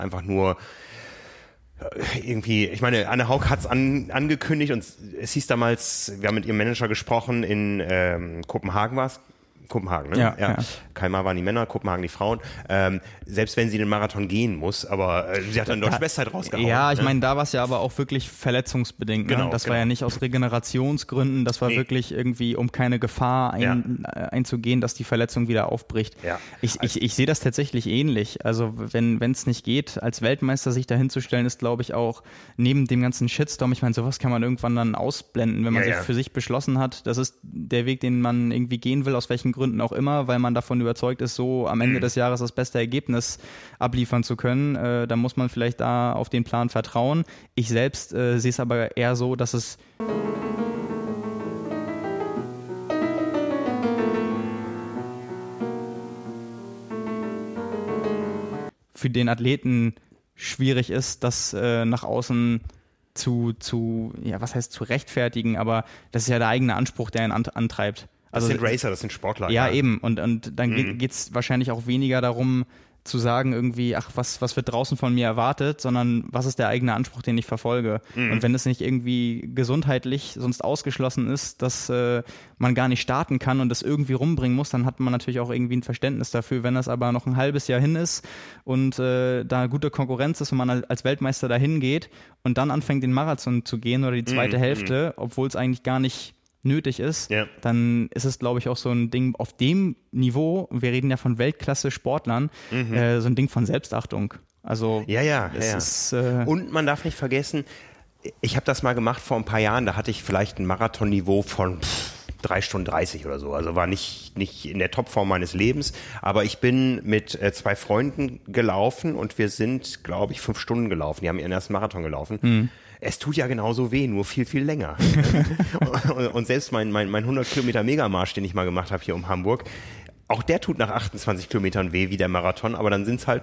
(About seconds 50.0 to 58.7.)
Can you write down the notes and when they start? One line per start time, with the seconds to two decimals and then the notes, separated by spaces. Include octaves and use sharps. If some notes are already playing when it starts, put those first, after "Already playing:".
Already playing: E2 A3 A#3
50.09 C#3 E3 G3 G#3
50.25 A3
50.35 G#3
50.42 E2 A3
50.58 A#3
50.74 C#3 E3 G3 A#3
50.90 A3
51.07 A2 G#3
51.23 A3
51.39 E3 G3 A3
51.65 D4
51.71 A2 D#4
51.88 E4
52.03 E3 G3 G4
52.20 G#4
52.36 B2
52.69 F#3
52.90 D#4
53.01 B2 E4
53.18 D#4
53.34 F#3 D4
53.51 C#4
53.66 A2 B3
53.83 A#3
53.98 F3 A3
54.14 A3
54.30 A2
54.64 F3
54.96 B2
55.29 F#3
55.60 B2 A#3
55.93 F#3
56.26 A#2
56.58 G3
56.90 A#2 A3
57.06 A3
57.23 G3 A3
57.56 G2 A#3
57.72 G#3
57.88 D3 F#3 A3
58.04 G#3
58.21 G2
58.53 D3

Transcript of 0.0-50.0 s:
einfach nur äh, irgendwie, ich meine, Anne Haug hat's an, angekündigt und es hieß damals, wir haben mit ihrem Manager gesprochen, in ähm, Kopenhagen war's, Kopenhagen, ne? Ja, ja. ja. Kalmar waren die Männer, Kopenhagen die Frauen. Ähm, selbst wenn sie den Marathon gehen muss, aber äh, sie hat dann deutsche Bestzeit rausgehauen. Ja, ich ne? meine, da war es ja aber auch wirklich verletzungsbedingt. Ne? Genau, das genau. war ja nicht aus Regenerationsgründen, das war nee. wirklich irgendwie, um keine Gefahr ein, ja. Äh, einzugehen, dass die Verletzung wieder aufbricht. Ja. Ich, ich, ich sehe das tatsächlich ähnlich. Also wenn es nicht geht, als Weltmeister sich dahinzustellen, ist, glaube ich, auch neben dem ganzen Shitstorm, ich meine, sowas kann man irgendwann dann ausblenden, wenn man sich für sich beschlossen hat, das ist der Weg, den man irgendwie gehen will, aus welchen Gründen Gründen auch immer, weil man davon überzeugt ist, so am Ende mhm. des Jahres das beste Ergebnis abliefern zu können. Äh, da muss man vielleicht da auf den Plan vertrauen. Ich selbst äh, sehe es aber eher so, dass es